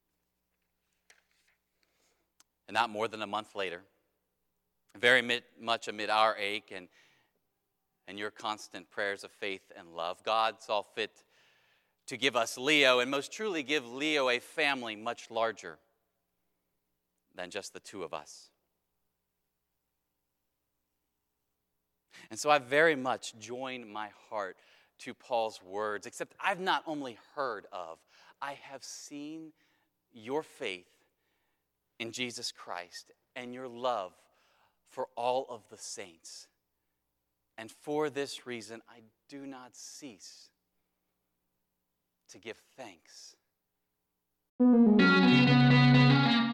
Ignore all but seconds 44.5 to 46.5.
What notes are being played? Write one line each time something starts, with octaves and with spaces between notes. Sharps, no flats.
B3
A#3
G#3
F#3 C#4
F#3
B3
C#3
C#3 B3
B3
B3
C#4
A#3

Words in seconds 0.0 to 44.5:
And not more than a month later, very much amid our ache and, and your constant prayers of faith and love, God saw fit to give us Leo, and most truly give Leo a family much larger than just the two of us. And so I very much join my heart to Paul's words, except I've not only heard of, I have seen your faith in Jesus Christ and your love for all of the saints. And for this reason, I do not cease to give thanks